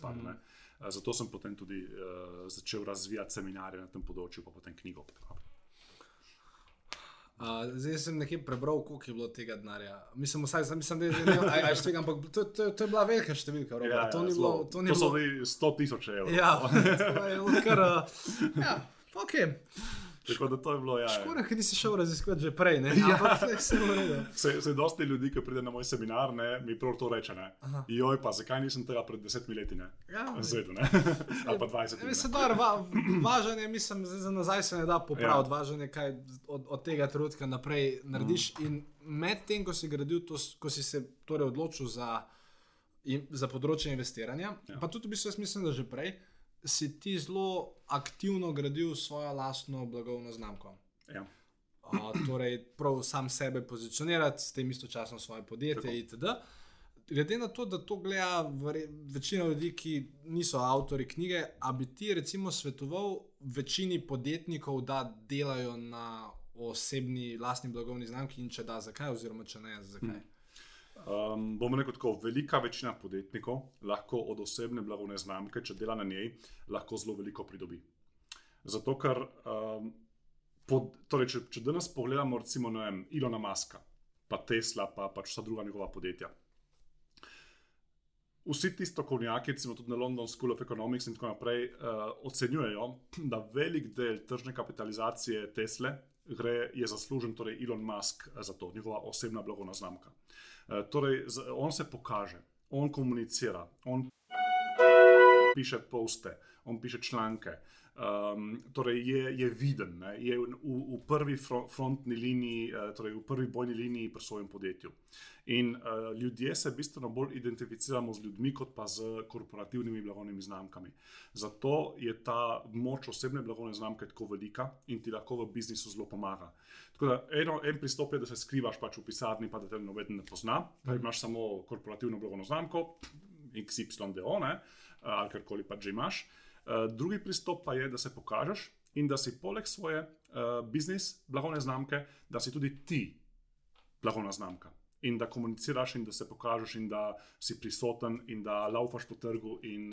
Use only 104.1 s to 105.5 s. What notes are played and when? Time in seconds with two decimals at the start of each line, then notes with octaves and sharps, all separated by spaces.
104.33 F#5
104.78 F#4 B4 E5
105.18 B5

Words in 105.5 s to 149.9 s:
piše poste, on piše članke. Um, torej je, je viden, ne? je v, v prvi frontni liniji, uh, torej v prvi bojni liniji pri svojem podjetju. In uh, ljudje se bistveno bolj identificiramo z ljudmi, kot pa z korporativnimi blagovnimi znamkami. Zato je ta moč osebne blagovne znamke tako velika in ti lahko v biznisu zelo pomaga. Tako da eno, en pristop je, da se skrivaš pač v pisarni, pa da te noben ne pozna, da imaš samo korporativno blagovno znamko. XYDO, ne, ali karkoli pa že imaš. Drugi pristop pa je, da se pokažeš in da si poleg svoje uh, biznis, blagovne znamke, da si tudi ti blagovna znamka. In da komuniciraš, in da se pokažeš, in da si prisoten, in da laufaš po trgu, in